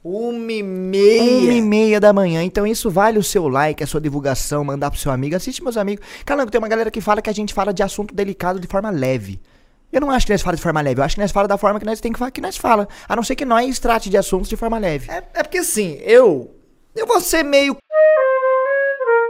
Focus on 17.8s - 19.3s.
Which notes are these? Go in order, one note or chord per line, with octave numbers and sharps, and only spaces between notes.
D#5
C5
C5
C#5
C5
A#4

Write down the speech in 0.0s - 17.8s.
Uma e Uma meia. e meia da manhã. Então isso vale o seu like, a sua divulgação, mandar pro seu amigo. Assiste, meus amigos. Calango, tem uma galera que fala que a gente fala de assunto delicado de forma leve. Eu não acho que nós fala de forma leve. Eu acho que nós fala da forma que nós tem que falar, que nós fala. A não ser que nós trate de assuntos de forma leve. É, é porque assim, eu. Eu vou ser meio.